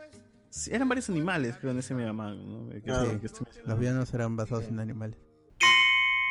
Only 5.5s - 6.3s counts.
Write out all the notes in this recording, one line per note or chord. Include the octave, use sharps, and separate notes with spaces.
C6 A#6 C7 C#7 D#7 G7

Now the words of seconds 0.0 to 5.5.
sí, eran varios animales, creo, en ese Mega Man, ¿no? Que- Sí, el que estoy los villanos eran basados en animales.